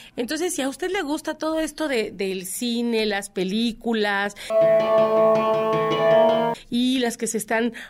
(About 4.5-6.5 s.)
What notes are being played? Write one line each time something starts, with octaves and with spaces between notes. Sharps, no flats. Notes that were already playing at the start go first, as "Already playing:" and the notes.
Already playing: A3 E5
E3
A3 D5
A3
E3
A3
A3
E3
E3 D5
A#3
A#3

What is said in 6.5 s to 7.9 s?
y las que se están